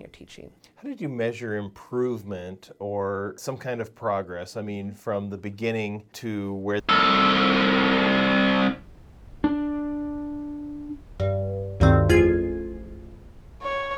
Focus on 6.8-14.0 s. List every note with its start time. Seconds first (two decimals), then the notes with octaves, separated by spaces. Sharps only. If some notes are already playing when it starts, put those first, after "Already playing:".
6.89 C2 A4
9.44 D4
11.20 G2
11.80 D2 G2 D#3 C4
12.09 A1 F2 F4 G#4 G#6 C7
13.63 C#5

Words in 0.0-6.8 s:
you're teaching. How did you measure improvement or some kind of progress? I mean, from the beginning to where